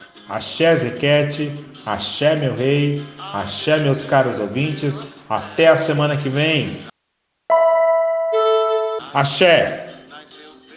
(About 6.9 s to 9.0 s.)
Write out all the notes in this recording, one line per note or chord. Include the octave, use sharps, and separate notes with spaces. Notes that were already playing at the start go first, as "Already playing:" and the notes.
E5 B5
A4